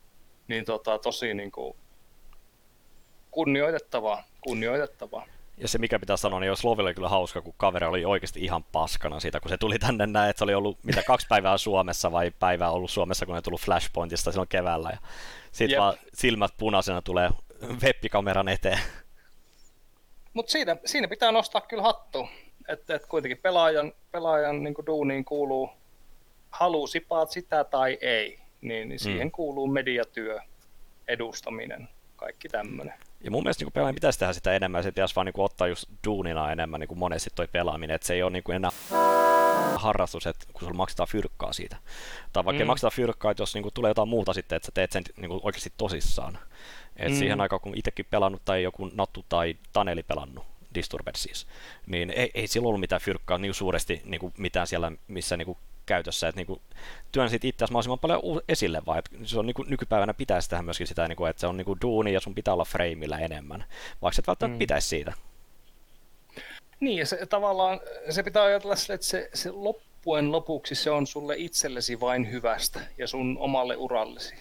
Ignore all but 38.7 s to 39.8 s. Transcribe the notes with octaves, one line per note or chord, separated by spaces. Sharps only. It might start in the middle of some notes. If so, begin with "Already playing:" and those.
G3 B3 E4
D3 F3 A#3 D#4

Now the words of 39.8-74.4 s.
harrastus, että kun sulla maksetaan fyrkkaa siitä. Tai vaikka mm. maksetaan fyrkkaa, että jos niin kuin, tulee jotain muuta sitten, että sä teet sen niin kuin, oikeasti tosissaan. Et mm. siihen aikaan, kun itsekin pelannut tai joku Nattu tai Taneli pelannut, Disturbed siis, niin ei, ei sillä ollut mitään fyrkkaa niin suuresti niin kuin mitään siellä, missä niin kuin käytössä, että niinku, työn sit itse mahdollisimman paljon esille, vaan että se on niinku, nykypäivänä pitäisi tehdä myöskin sitä, niinku, että se on niinku duuni ja sun pitää olla frameillä enemmän, vaikka et välttämättä mm. pitäisi siitä. Niin, ja se, tavallaan se pitää ajatella sille, että se, se loppujen lopuksi se on sulle itsellesi vain hyvästä ja sun omalle urallesi.